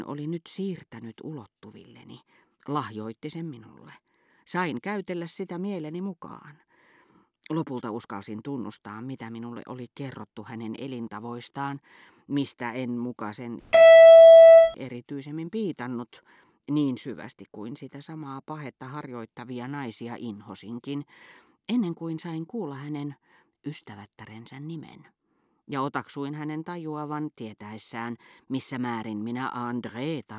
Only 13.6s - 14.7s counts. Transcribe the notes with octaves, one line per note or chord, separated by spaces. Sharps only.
E5